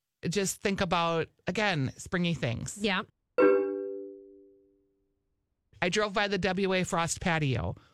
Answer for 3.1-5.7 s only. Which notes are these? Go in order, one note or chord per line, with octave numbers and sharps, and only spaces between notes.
D4 G4 B4